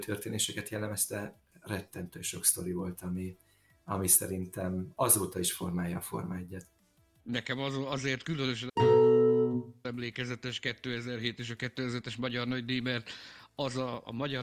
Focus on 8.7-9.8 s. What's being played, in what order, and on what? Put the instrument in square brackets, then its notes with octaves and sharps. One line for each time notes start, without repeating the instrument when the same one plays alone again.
[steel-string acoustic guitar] B2 A#5 [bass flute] A4